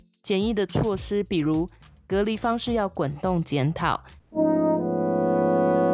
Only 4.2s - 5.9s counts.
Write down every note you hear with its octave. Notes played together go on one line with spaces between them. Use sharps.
G#2 F3 A3 C#4 D#4
B3 C#4